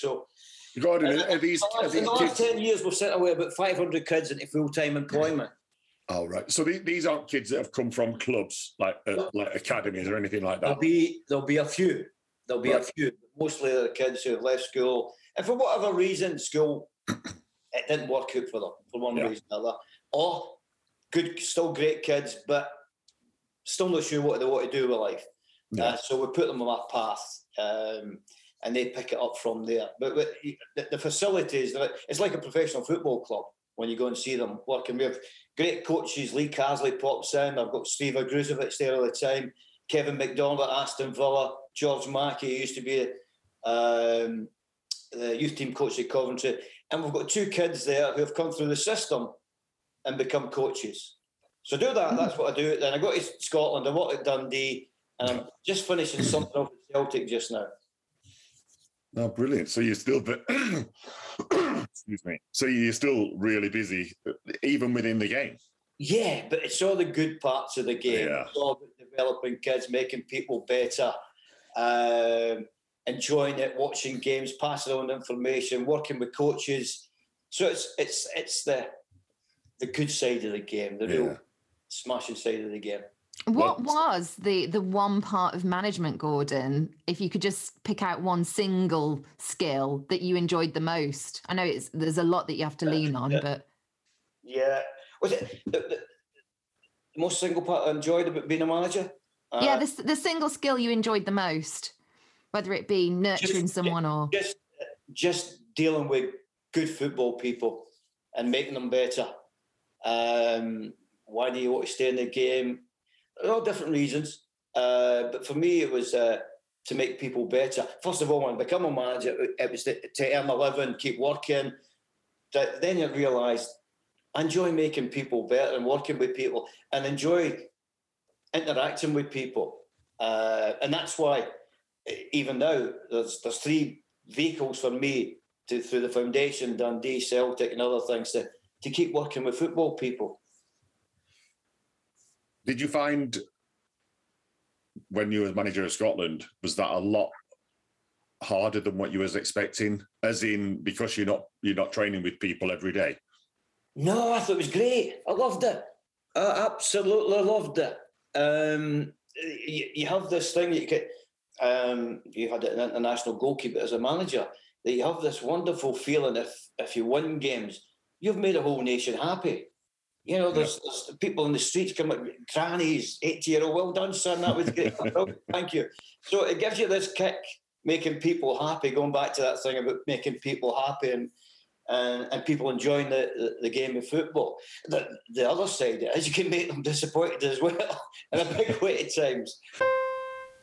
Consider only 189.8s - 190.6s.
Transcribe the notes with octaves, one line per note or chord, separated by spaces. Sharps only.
C5